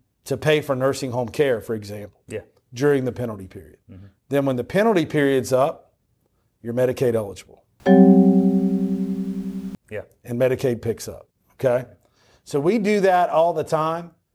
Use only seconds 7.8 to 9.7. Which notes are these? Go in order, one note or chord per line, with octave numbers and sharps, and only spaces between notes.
F#3 G3 C4 G4 C#5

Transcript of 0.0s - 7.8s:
to pay for nursing home care, for example, Yeah. during the penalty period. Mm-hmm. Then when the penalty period's up, you're Medicaid eligible